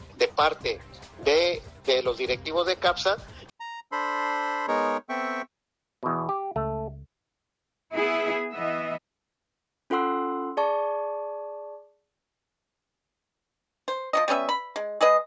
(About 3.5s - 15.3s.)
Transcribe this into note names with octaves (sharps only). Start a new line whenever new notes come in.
A#5
D4 A4 C5 B5 C6
G#3 B3 D#4 G#4 A#4 C#5
B3 C4 A4 E5 G5 C#6
E2 B2
G4
C#2 A3
B3 E4 G#4
E3 B3 D#5 E5
C#4 F4 A4 F#5 C6 E6
G#4 D5 A5 C#6
C5
F3 F#3 D#5
G3 B3 C#4 E5
B5
G#3
G#3 G#4 B4 D#5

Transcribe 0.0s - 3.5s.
de parte de, de los directivos de CAPSA